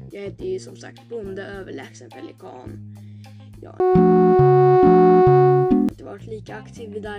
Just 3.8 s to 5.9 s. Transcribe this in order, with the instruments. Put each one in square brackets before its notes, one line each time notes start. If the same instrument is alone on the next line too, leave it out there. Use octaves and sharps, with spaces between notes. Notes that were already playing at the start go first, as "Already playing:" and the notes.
Already playing: [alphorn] F#4
[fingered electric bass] F3 A3 D4
C#3
F3 A3 D4
C#3
G#3 B3 D4